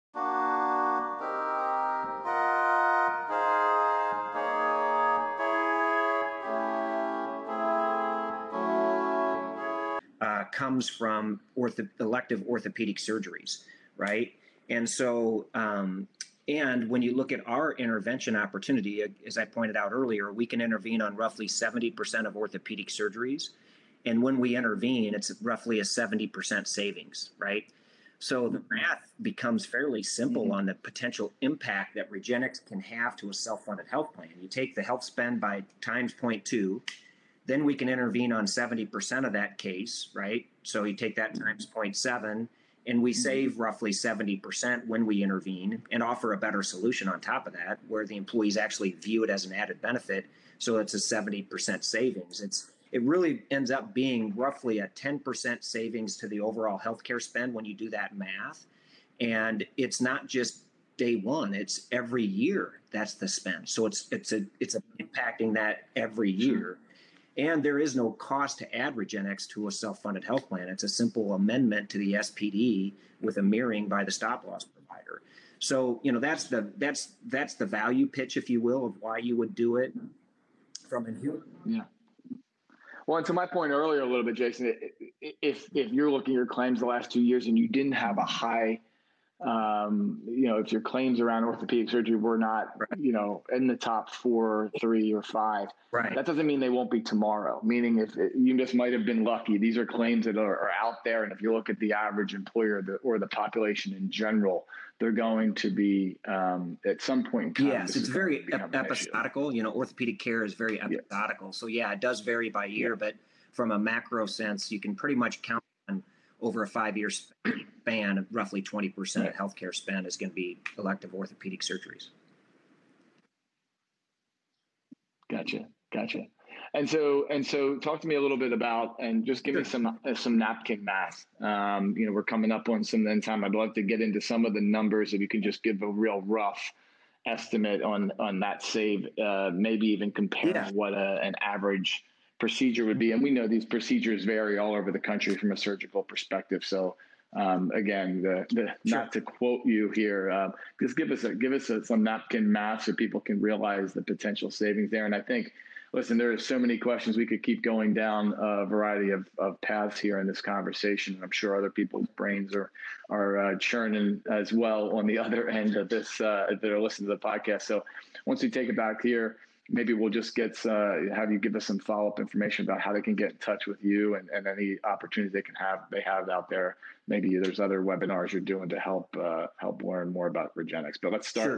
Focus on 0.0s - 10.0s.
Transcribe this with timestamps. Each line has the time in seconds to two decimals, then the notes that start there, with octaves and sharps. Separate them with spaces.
0.15 A#3 D4 F#4
1.20 C4 D#4 G4 A#4
2.24 F4 A#4 D#5 F#5
3.28 D#4 G#4 C5 F5
4.33 A#3 D#4 G#4 C#5
5.38 E4 G#4 C#5
6.41 A3 C#4 E4 G4
7.46 A3 C4 E4 G#4
8.51 F#3 A3 C#4 E4
9.55 E4 G#4 C#5